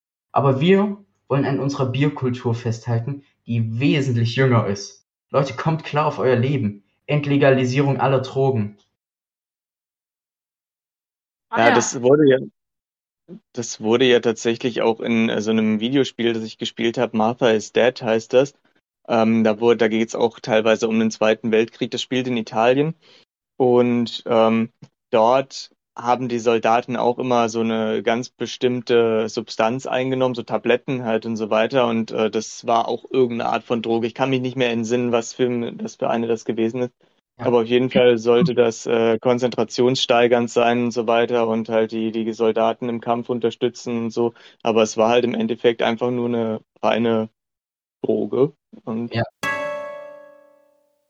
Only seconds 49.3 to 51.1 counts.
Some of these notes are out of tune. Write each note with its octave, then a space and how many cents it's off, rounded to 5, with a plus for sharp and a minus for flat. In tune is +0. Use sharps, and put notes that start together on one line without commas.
D4 +0 C#5 +0 E5 +0